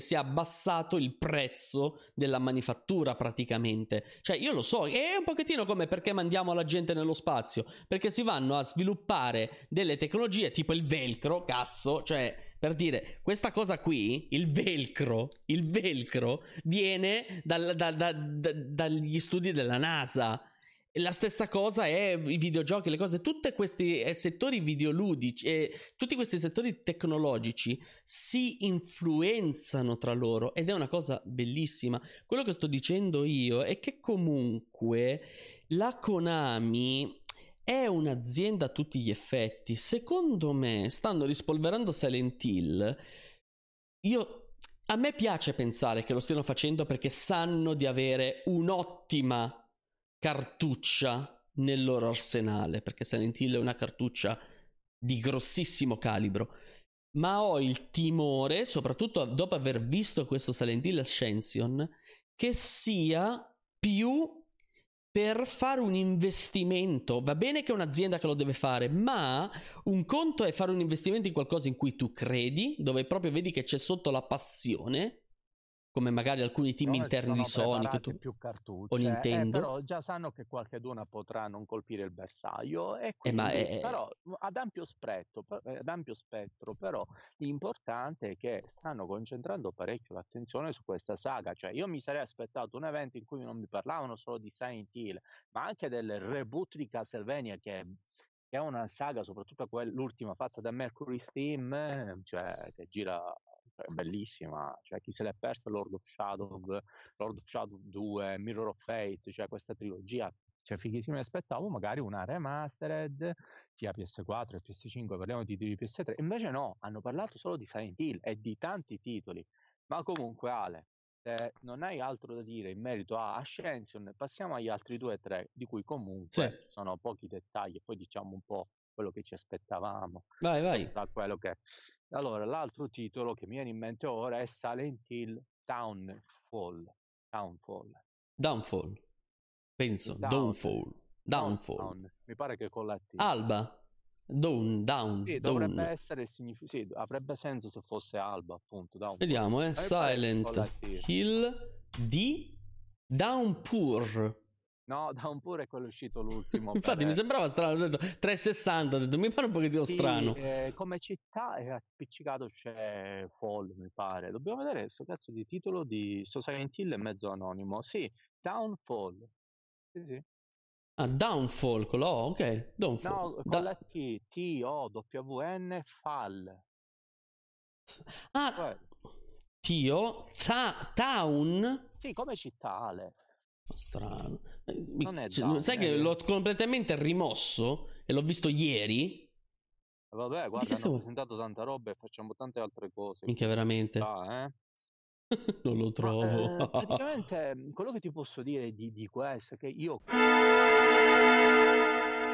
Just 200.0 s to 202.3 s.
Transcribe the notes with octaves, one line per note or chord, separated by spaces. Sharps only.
B3 D#4 A4 F5